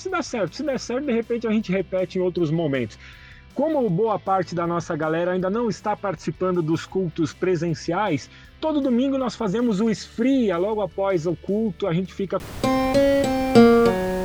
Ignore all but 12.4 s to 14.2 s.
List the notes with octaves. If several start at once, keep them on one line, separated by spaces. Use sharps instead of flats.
C4
C#4
C4
A#3
F#3